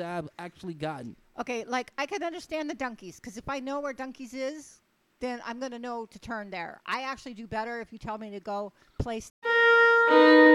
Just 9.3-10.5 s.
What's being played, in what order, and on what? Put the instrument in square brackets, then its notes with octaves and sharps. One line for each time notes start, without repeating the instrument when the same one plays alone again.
[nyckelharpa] A#4
D#4 B4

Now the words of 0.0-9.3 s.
that I've actually gotten. Okay, like I can understand the Dunkies because if I know where Dunkies is, then I'm gonna know to turn there. I actually do better if you tell me to go place